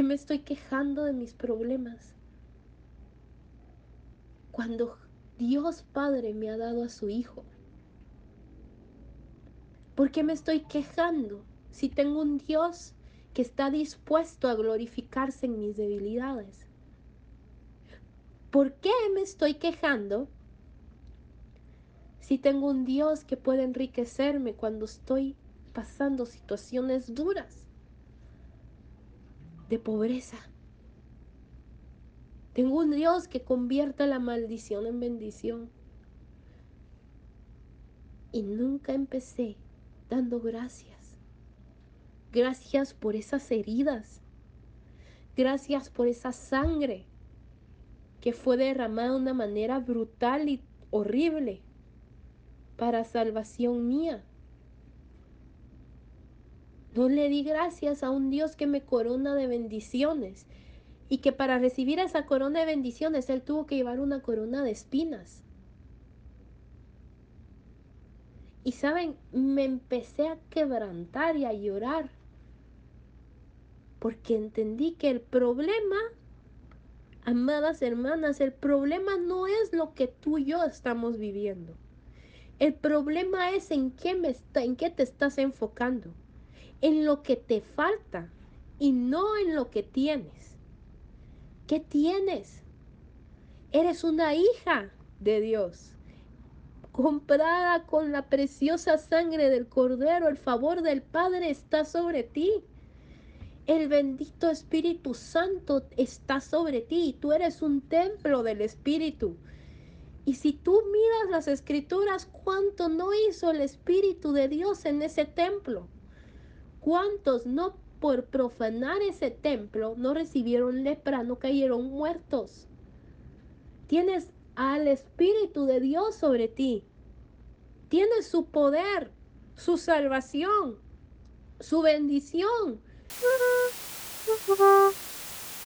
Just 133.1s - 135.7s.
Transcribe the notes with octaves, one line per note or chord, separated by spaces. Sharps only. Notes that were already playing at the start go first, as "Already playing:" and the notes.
B4
C5
B4
A4
G4
G4